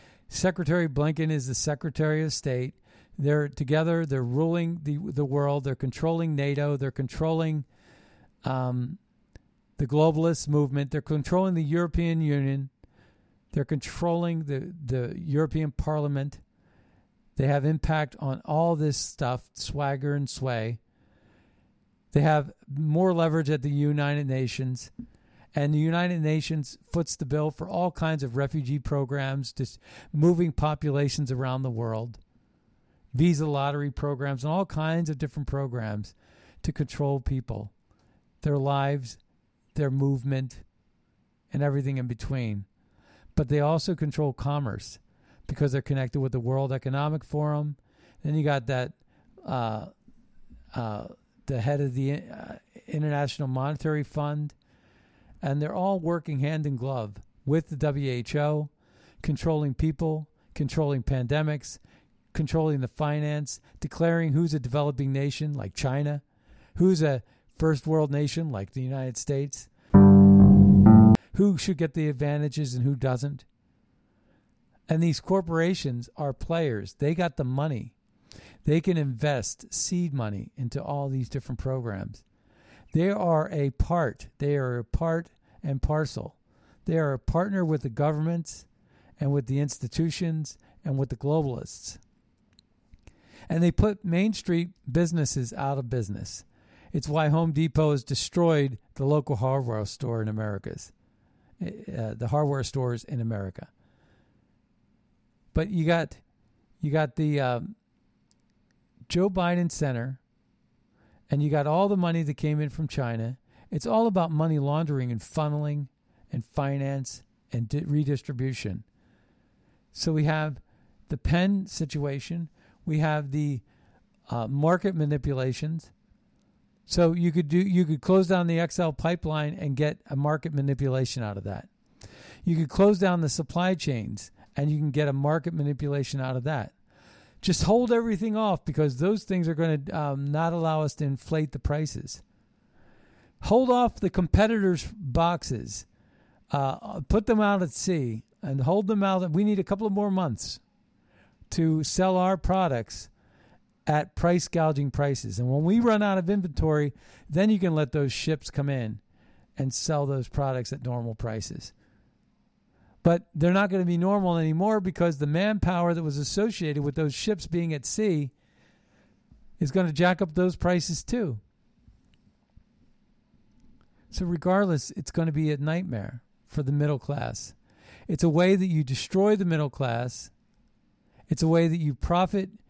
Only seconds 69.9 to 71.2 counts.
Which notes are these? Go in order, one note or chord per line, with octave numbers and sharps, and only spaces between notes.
G2 D3 G3
F#1
A2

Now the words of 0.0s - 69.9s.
Secretary Blinken is the Secretary of State. They're together. They're ruling the the world. They're controlling NATO. They're controlling um, the globalist movement. They're controlling the European Union. They're controlling the the European Parliament. They have impact on all this stuff, swagger and sway. They have more leverage at the United Nations. And the United Nations foots the bill for all kinds of refugee programs, just moving populations around the world visa lottery programs, and all kinds of different programs to control people, their lives, their movement, and everything in between. But they also control commerce because they're connected with the World Economic Forum. Then you got that uh, uh, the head of the uh, International Monetary Fund, and they're all working hand in glove with the WHO, controlling people, controlling pandemics, controlling the finance, declaring who's a developing nation like China, who's a first world nation like the United States,